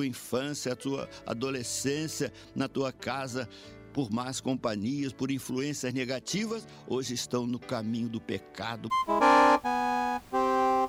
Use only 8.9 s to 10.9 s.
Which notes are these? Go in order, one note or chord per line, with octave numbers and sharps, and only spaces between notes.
C6
G#3 E4
C4 D4 A#4 D5 G#5
B3 G#5
C4 G4